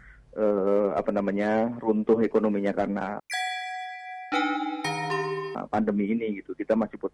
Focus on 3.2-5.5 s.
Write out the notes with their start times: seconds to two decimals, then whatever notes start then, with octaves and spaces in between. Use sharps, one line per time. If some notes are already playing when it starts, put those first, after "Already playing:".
3.30 F#5 G#6 B6 D7
4.32 D4 D#4 B4 G5 G#5
4.84 D#3 F5 A#5 A#6 C#7
5.10 G4 C6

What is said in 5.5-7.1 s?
pandemi ini gitu. Kita masih